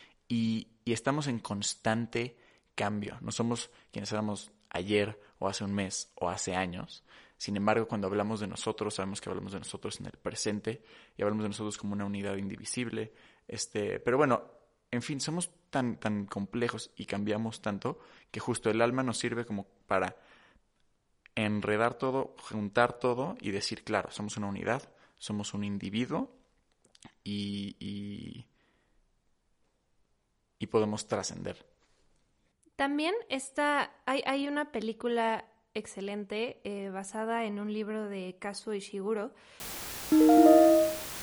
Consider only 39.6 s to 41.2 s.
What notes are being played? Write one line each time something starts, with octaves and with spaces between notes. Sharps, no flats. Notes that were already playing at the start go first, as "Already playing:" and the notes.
D#4
A#4
F5
E4
D#5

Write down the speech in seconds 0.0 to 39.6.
y, y estamos en constante cambio. No somos quienes éramos ayer o hace un mes o hace años. Sin embargo, cuando hablamos de nosotros, sabemos que hablamos de nosotros en el presente y hablamos de nosotros como una unidad indivisible. Este, pero bueno, en fin, somos tan, tan complejos y cambiamos tanto que justo el alma nos sirve como para enredar todo, juntar todo y decir, claro, somos una unidad, somos un individuo y, y, y podemos trascender. También está, hay, hay una película excelente eh, basada en un libro de Kazuo Ishiguro,